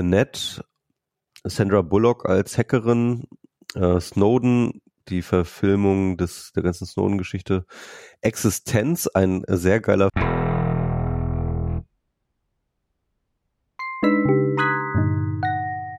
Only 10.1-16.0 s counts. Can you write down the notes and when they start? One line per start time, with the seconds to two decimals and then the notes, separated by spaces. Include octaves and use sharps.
10.16 E1 E2
13.79 C6 C7
14.03 G#3 D4 D#4 B4 E6 B6
14.25 C#3 G4
14.57 A#5 C6 D#6 F#6 G#6 B6
14.95 G2 A#2 D3 D#4
15.43 F#5 A#6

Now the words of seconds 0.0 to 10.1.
Net, Sandra Bullock als Hackerin, äh, Snowden, die Verfilmung des der ganzen Snowden-Geschichte. Existenz, ein sehr geiler